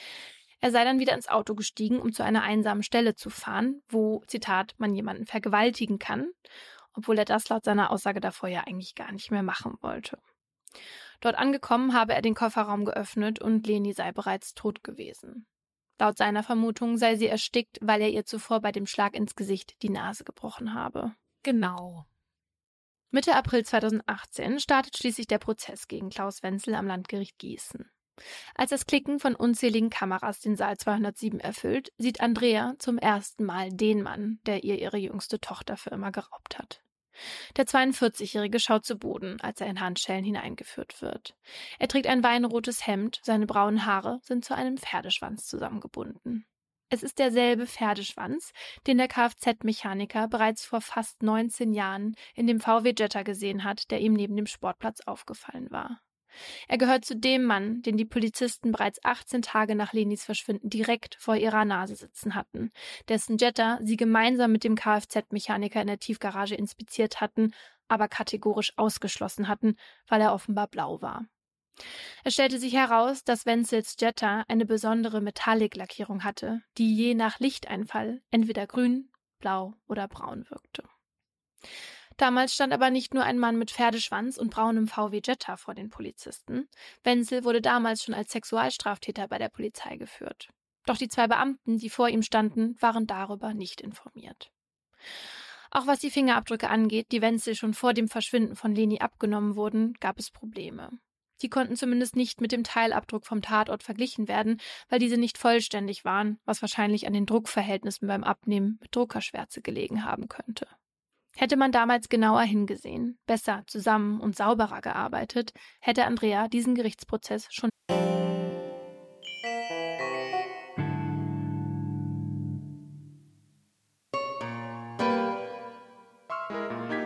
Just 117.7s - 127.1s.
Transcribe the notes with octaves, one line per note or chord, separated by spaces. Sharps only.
F3 G3 C4 D4
D7 F#7 G7
A#3 B6 E7
E3
C3 C#6 A#6 B6
C#7
F#4
G#2 D3 F#3 E4 A4
C#5
A#2
G3 A#3 B4
E5 C6 C#6 E6 F6
G#3 E4 G#4 A#4
A#2
A#3 D#4 G4 G#6 B6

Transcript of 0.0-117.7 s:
Er sei dann wieder ins Auto gestiegen, um zu einer einsamen Stelle zu fahren, wo, Zitat, man jemanden vergewaltigen kann, obwohl er das laut seiner Aussage davor ja eigentlich gar nicht mehr machen wollte. Dort angekommen habe er den Kofferraum geöffnet und Leni sei bereits tot gewesen. Laut seiner Vermutung sei sie erstickt, weil er ihr zuvor bei dem Schlag ins Gesicht die Nase gebrochen habe. Genau. Mitte April 2018 startet schließlich der Prozess gegen Klaus Wenzel am Landgericht Gießen. Als das Klicken von unzähligen Kameras den Saal 207 erfüllt, sieht Andrea zum ersten Mal den Mann, der ihr ihre jüngste Tochter für immer geraubt hat. Der 42-Jährige schaut zu Boden, als er in Handschellen hineingeführt wird. Er trägt ein weinrotes Hemd, seine braunen Haare sind zu einem Pferdeschwanz zusammengebunden. Es ist derselbe Pferdeschwanz, den der Kfz-Mechaniker bereits vor fast 19 Jahren in dem VW Jetta gesehen hat, der ihm neben dem Sportplatz aufgefallen war. Er gehört zu dem Mann, den die Polizisten bereits 18 Tage nach Lenis Verschwinden direkt vor ihrer Nase sitzen hatten, dessen Jetta sie gemeinsam mit dem Kfz-Mechaniker in der Tiefgarage inspiziert hatten, aber kategorisch ausgeschlossen hatten, weil er offenbar blau war. Es stellte sich heraus, dass Wenzels Jetta eine besondere Metallic-Lackierung hatte, die je nach Lichteinfall entweder grün, blau oder braun wirkte. Damals stand aber nicht nur ein Mann mit Pferdeschwanz und braunem VW Jetta vor den Polizisten. Wenzel wurde damals schon als Sexualstraftäter bei der Polizei geführt. Doch die zwei Beamten, die vor ihm standen, waren darüber nicht informiert. Auch was die Fingerabdrücke angeht, die Wenzel schon vor dem Verschwinden von Leni abgenommen wurden, gab es Probleme. Die konnten zumindest nicht mit dem Teilabdruck vom Tatort verglichen werden, weil diese nicht vollständig waren, was wahrscheinlich an den Druckverhältnissen beim Abnehmen mit Druckerschwärze gelegen haben könnte. Hätte man damals genauer hingesehen, besser zusammen und sauberer gearbeitet, hätte Andrea diesen Gerichtsprozess schon